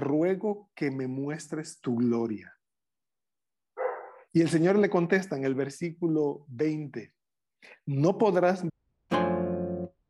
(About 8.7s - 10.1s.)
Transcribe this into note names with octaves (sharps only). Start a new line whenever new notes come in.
F#2 F3 A3 D4 G#5 C6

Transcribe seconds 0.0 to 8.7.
ruego que me muestres tu gloria. Y el Señor le contesta en el versículo 20, no podrás